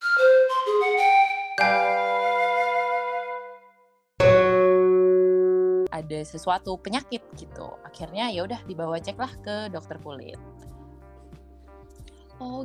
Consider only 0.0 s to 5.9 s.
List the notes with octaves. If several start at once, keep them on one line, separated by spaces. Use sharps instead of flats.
F6
C5
C6
G#4
F#5
G5
G3 B4 F5 G#5 G6
F#3 C#5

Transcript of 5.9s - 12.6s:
ada sesuatu penyakit gitu akhirnya ya udah dibawa cek lah ke dokter kulit Oh